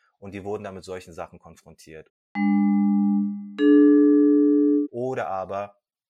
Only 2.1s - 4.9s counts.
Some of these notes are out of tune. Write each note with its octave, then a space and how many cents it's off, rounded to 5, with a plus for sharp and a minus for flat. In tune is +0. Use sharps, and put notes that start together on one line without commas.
G#3 -35 D4 +0
D4 +0 G#4 +40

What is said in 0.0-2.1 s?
Und die wurden dann mit solchen Sachen konfrontiert.